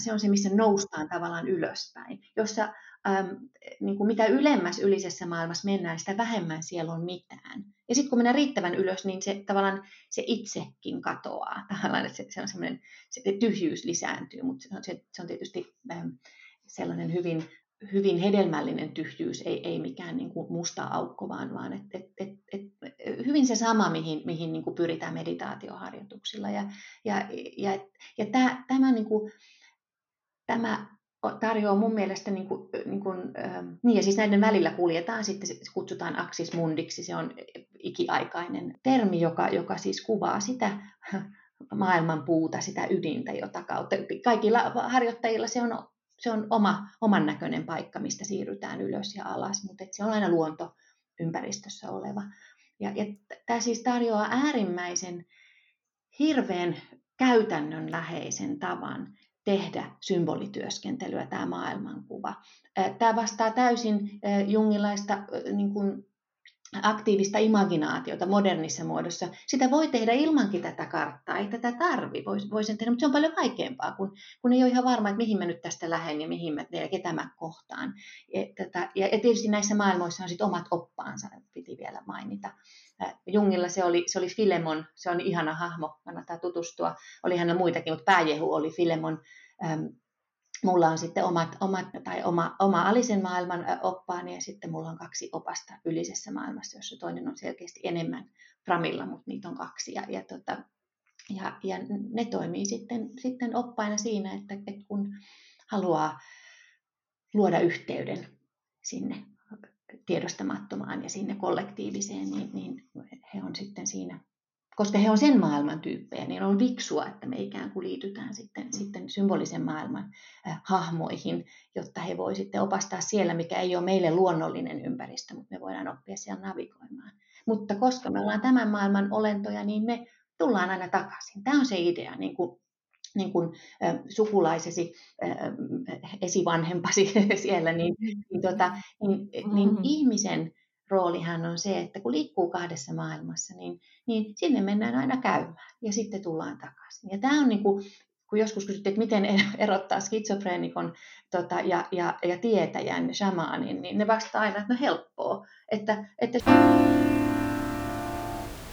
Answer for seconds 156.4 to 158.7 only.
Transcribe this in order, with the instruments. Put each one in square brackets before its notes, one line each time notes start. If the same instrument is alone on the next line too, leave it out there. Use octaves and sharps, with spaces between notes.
[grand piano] A2 C4 D4 F4